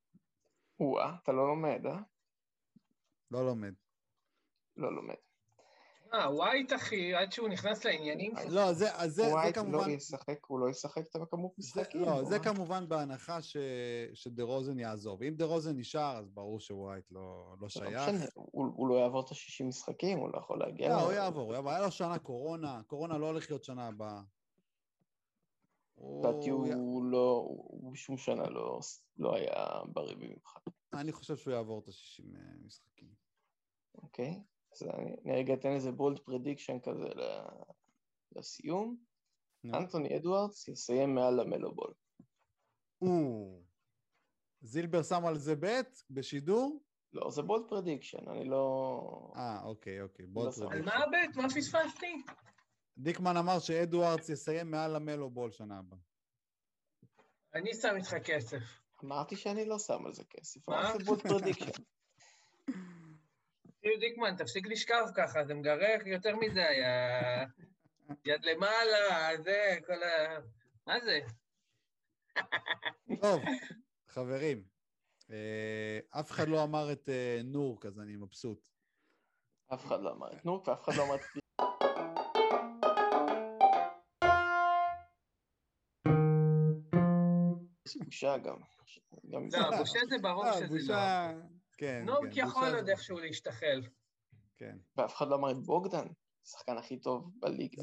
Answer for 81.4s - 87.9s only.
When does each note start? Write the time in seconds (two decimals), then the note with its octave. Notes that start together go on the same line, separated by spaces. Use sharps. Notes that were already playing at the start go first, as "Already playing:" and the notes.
81.59 B5
81.81 C#5
81.96 E3
82.16 A#5
82.35 A4
82.51 A#3
82.83 D#5
82.97 G#4
83.12 D3
83.28 A3
83.61 G5
83.73 F3
84.22 F4
86.06 D#3
86.93 F3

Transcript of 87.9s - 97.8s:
בושה גם. לא, בושה זה ברור אה, שזה לא. בושה... כן, נורק כן, יכול עוד איכשהו להשתחל. כן. ואף אחד לא אמר את בוגדן, השחקן הכי טוב בליגה.